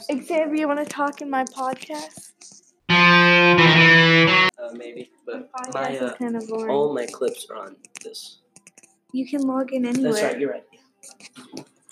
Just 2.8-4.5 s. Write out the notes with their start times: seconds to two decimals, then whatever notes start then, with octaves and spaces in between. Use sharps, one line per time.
2.90 F3
3.58 E3
3.67 D#3
3.75 E3
4.27 F#3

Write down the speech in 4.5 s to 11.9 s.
Uh, maybe, but podcast my is uh, kind of boring. all my clips are on this. you can log in anywhere. That's right. You're right.